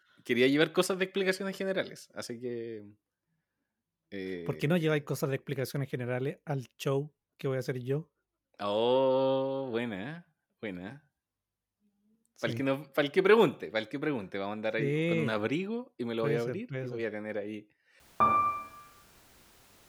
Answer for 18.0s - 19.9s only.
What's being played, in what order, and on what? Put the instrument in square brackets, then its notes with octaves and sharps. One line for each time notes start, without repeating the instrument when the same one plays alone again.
[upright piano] D6